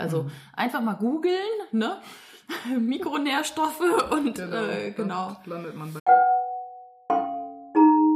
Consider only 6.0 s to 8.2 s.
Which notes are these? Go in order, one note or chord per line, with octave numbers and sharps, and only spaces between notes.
B4 F#5 G5
C#4 A4 F5 G5 C6
D#4 G#4 A#5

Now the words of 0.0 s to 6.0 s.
Also einfach mal googeln, ne? Mikronährstoffe und äh, genau. Dann landet man bei